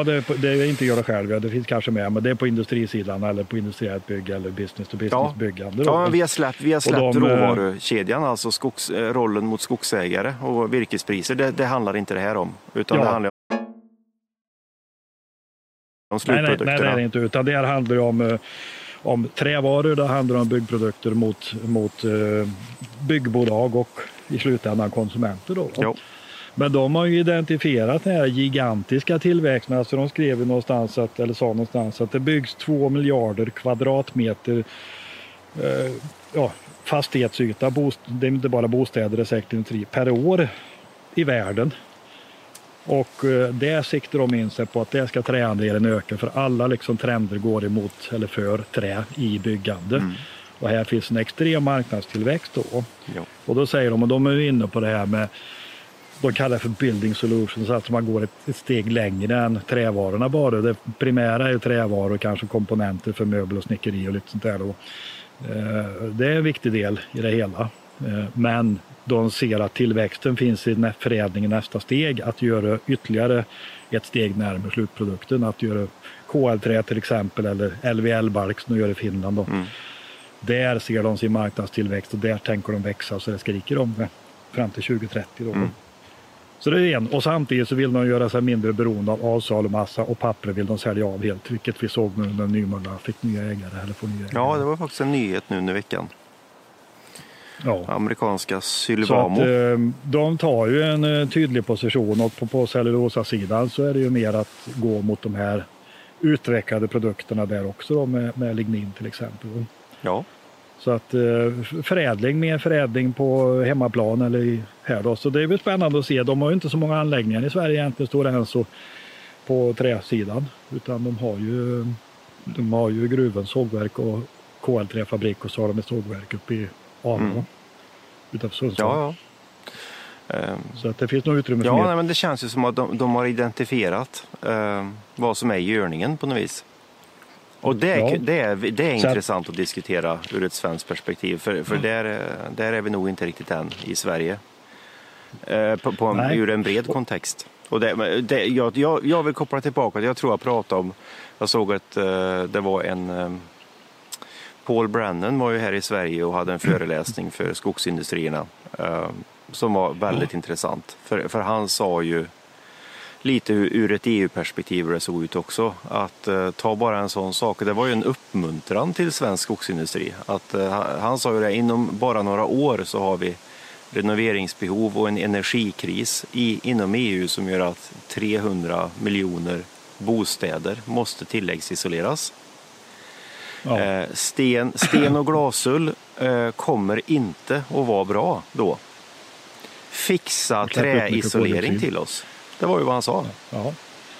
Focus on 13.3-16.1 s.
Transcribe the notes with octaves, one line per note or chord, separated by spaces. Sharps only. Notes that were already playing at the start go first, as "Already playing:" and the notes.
A3 A#3 F4 C#5 D5 G#5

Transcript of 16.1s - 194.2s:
om slutprodukterna. Nej, nej, nej, inte, utan det här handlar om eh, om trävaror, det handlar om byggprodukter mot, mot byggbolag och i slutändan konsumenter. Då. Ja. Men de har ju identifierat den här gigantiska tillväxten. Alltså de skrev någonstans att, eller sa någonstans att det byggs två miljarder kvadratmeter eh, ja, fastighetsyta, bost, det är inte bara bostäder, det är säkert industri, per år i världen. Och eh, det siktar de in sig på att det ska träandelen öka för alla liksom trender går emot eller för trä i byggande. Mm. Och här finns en extrem marknadstillväxt då. Ja. Och då säger de, och de är inne på det här med de kallar det för building solutions, alltså man går ett, ett, steg längre än trävarorna bara. Det primära är ju trävaror, kanske komponenter för möbel och snickeri och lite sånt där. Då. Eh, det är en viktig del i det hela. Eh, men de ser att tillväxten finns i förädling i nästa steg, att göra ytterligare ett steg närmare slutprodukten, att göra KL-trä till exempel eller LVL-bark som de gör i Finland. Mm. Där ser de sin marknadstillväxt och där tänker de växa så det skriker om det fram till 2030. Då. Mm. Så det är en. Och samtidigt så vill de göra sig mindre beroende av avsalumassa och papper vill de sälja av helt. Vilket vi såg nu när Nymölla fick nya ägare. Eller får nya ägare. Ja, det var faktiskt en nyhet nu under veckan. Ja. Amerikanska Sylvamo. Så att, eh, de tar ju en eh, tydlig position och på, på cellulosasidan så är det ju mer att gå mot de här utvecklade produkterna där också då, med, med lignin till exempel. Ja. Så att eh, förädling, mer förädling på hemmaplan eller här då. Så det blir spännande att se. De har ju inte så många anläggningar i Sverige egentligen, Stora Enso, på träsidan. Utan de har ju, de har ju gruven, sågverk och KL3-fabrik och så har de ett sågverk uppe i Arlanda. Mm. Utanför Sundsvall. Ja, ja. Så att det finns nog utrymme för ja, nej, men det känns ju som att de, de har identifierat eh, vad som är görningen på något vis. Och det är, ja. det är, det är intressant att... att diskutera ur ett svenskt perspektiv för, för mm. där, där är vi nog inte riktigt än i Sverige. Eh, på, på en, ur en bred kontext. Och det, det, jag, jag, jag vill koppla tillbaka, jag tror jag pratade om, jag såg att uh, det var en um, Paul Brennan var ju här i Sverige och hade en föreläsning för skogsindustrierna uh, som var väldigt mm. intressant. För, för han sa ju lite ur ett EU-perspektiv hur det såg ut också. Att uh, ta bara en sån sak, det var ju en uppmuntran till svensk skogsindustri. Att, uh, han sa ju det, inom bara några år så har vi renoveringsbehov och en energikris i, inom EU som gör att 300 miljoner bostäder måste tilläggsisoleras. Ja. Eh, sten, sten och glasull eh, kommer inte att vara bra då. Fixa träisolering till oss. Det var ju vad han sa. Ja.